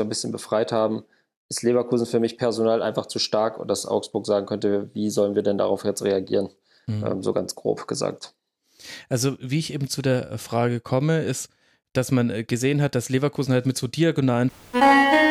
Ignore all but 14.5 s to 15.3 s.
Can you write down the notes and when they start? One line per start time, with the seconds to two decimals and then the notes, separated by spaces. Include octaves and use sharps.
14.75 B3
14.81 C#4
15.12 D#4